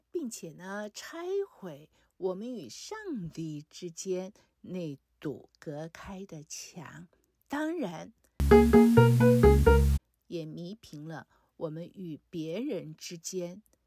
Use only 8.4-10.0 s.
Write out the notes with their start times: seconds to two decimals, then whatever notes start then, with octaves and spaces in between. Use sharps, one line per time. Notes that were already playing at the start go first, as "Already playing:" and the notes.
Already playing: C#2
8.51 A#3 G#4
8.73 A#3 G#4
8.97 B2 A#4
9.20 A#3 B4
9.43 C#2 G#4
9.66 C#2 A#4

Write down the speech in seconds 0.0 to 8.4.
并且呢，拆毁我们与上帝之间那堵隔开的墙。当然，